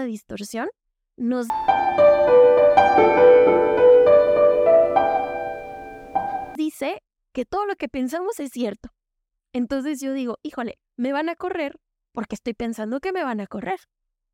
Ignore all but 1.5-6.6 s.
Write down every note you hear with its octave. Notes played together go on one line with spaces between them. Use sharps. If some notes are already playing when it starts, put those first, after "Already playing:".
Already playing: A5
G5
D5
B4
D5
G5
A4
B4
A4
B4
D5
D5
E5
G5
G5